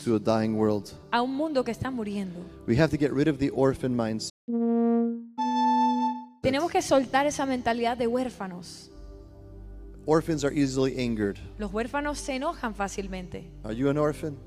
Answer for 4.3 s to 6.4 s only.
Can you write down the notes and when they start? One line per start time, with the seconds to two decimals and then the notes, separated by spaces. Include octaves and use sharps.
4.49 A#3
5.38 B3 A5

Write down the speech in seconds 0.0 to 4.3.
to a dying world. a un mundo que está muriendo. We have to get rid of the orphan mindset.